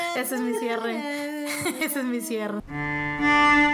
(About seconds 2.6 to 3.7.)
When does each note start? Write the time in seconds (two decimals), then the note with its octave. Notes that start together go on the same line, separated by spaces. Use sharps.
2.70 D3
3.21 D4